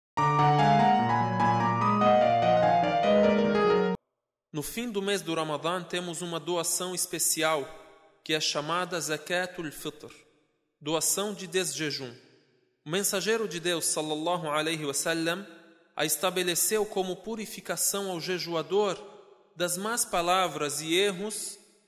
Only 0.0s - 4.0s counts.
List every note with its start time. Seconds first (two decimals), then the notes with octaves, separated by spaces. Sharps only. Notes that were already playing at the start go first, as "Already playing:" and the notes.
0.17 D3 A#5 D6
0.39 D3 F#5 A#5
0.59 G#3 F5 G#5
0.78 A#3 F#5 A#5
0.99 A#2
1.09 G#5 B5
1.20 F#3
1.40 A#2 G#5 B5
1.60 A#2 A#5 D6
1.81 G#3 B5 D#6
2.01 A#3 D#5 F#5
2.21 A#2 D5 F5
2.42 F3 D#5 F#5
2.57 F#5
2.63 D#3 F5 G#5
2.83 D#3 D5 F5
3.03 G#3 B4 D#5
3.23 A#3 A#4 D5
3.38 A#4
3.44 D#3
3.55 G#4
3.64 F#3
3.70 A#4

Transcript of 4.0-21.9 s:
No fim do mês do Ramadã temos uma doação especial que é chamada Zakatul Fitr, doação de desjejum. O mensageiro de Deus sallallahu alaihi wasallam a estabeleceu como purificação ao jejuador das más palavras e erros